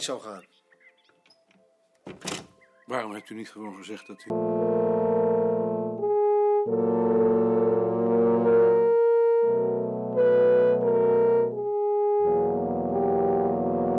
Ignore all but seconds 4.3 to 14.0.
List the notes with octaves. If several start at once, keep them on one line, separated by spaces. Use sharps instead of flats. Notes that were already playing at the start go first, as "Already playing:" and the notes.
Already playing: A#2 F3 A3
A#4
G#4
A#2 F#3 A#3 A4
A#4
A#4
B2 F#3 A3
B4
A#4
G#4
E2 B2 F#3 A#3
G4
F#4